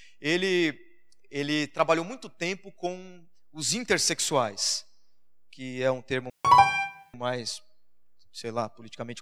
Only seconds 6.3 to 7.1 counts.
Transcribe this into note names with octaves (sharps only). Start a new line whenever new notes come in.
C#6
B5
G5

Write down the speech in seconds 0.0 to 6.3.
Ele, ele trabalhou muito tempo com os intersexuais, que é um termo